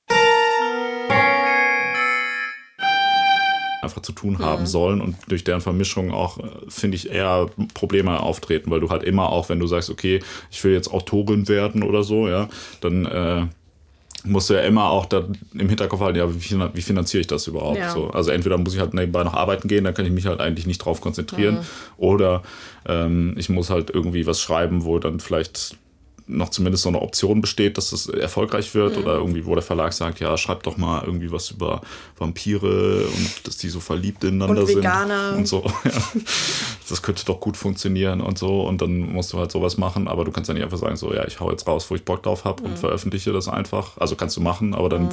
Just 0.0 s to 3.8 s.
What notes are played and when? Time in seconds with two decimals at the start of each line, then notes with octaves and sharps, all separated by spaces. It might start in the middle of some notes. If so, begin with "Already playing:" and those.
0.10 A#4 A5 A#5
0.62 B3 F6
1.10 C#4 C#5 A#6 C7 D7
1.44 G#6 C#7 D#7
1.94 E6 A6 C#7
2.80 G5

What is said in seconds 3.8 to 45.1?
einfach zu tun haben mhm. sollen und durch deren Vermischung auch, äh, finde ich, eher Probleme auftreten, weil du halt immer auch, wenn du sagst, okay, ich will jetzt Autorin werden oder so, ja, dann, äh, musst du ja immer auch da im Hinterkopf halten, ja, wie, wie finanziere ich das überhaupt? Ja. So, also entweder muss ich halt nebenbei noch arbeiten gehen, dann kann ich mich halt eigentlich nicht drauf konzentrieren. Mhm. Oder ähm, ich muss halt irgendwie was schreiben, wo dann vielleicht noch zumindest so eine Option besteht, dass es erfolgreich wird mhm. oder irgendwie, wo der Verlag sagt, ja, schreib doch mal irgendwie was über Vampire und dass die so verliebt ineinander und Veganer. sind und so. Ja. Das könnte doch gut funktionieren und so und dann musst du halt sowas machen, aber du kannst ja nicht einfach sagen, so, ja, ich hau jetzt raus, wo ich Bock drauf habe mhm. und veröffentliche das einfach. Also kannst du machen, aber dann mhm.